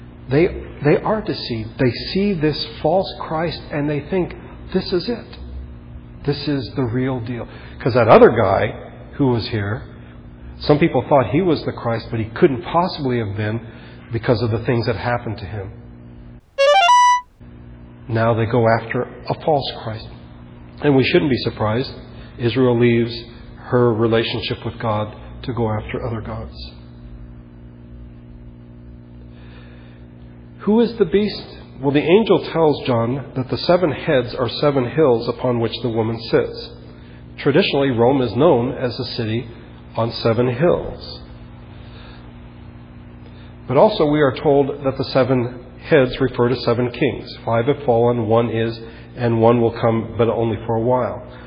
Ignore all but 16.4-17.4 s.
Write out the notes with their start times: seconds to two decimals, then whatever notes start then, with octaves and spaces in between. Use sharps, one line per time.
16.59 C#5
16.67 D5
16.74 G5
16.81 F5
16.88 B5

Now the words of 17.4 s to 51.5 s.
Now they go after a false Christ. And we shouldn't be surprised. Israel leaves her relationship with God to go after other gods. Who is the beast? Well, the angel tells John that the seven heads are seven hills upon which the woman sits. Traditionally, Rome is known as a city on seven hills. But also, we are told that the seven heads refer to seven kings. Five have fallen, one is, and one will come, but only for a while.